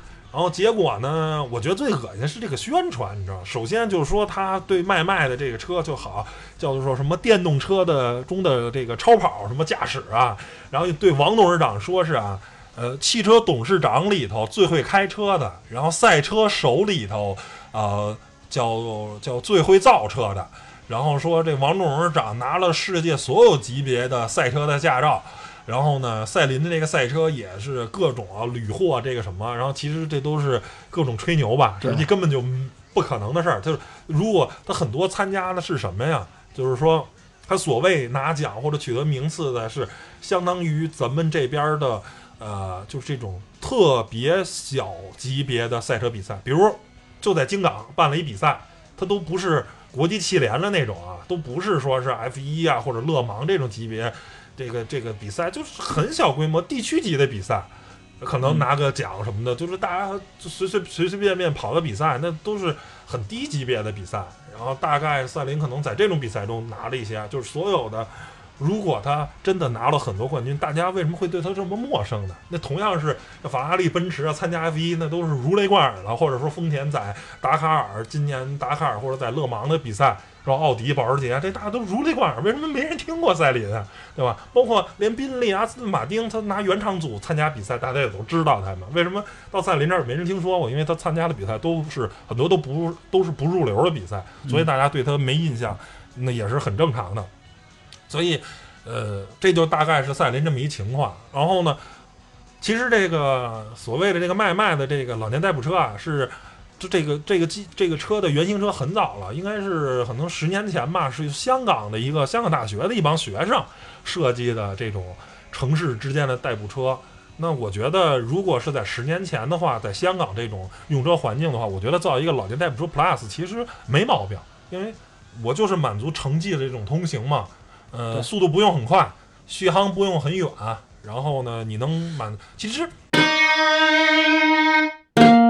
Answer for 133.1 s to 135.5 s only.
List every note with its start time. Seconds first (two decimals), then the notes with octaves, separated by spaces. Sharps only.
133.14 D#4 D5
135.17 A#3 F5